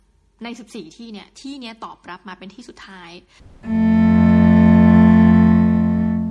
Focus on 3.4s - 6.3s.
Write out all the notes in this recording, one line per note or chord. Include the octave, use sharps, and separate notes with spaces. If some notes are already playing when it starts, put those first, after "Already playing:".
F2 A3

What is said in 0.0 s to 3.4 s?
ในสิบสี่ที่เนี่ย ที่เนี้ยตอบรับมาเป็นที่สุดท้าย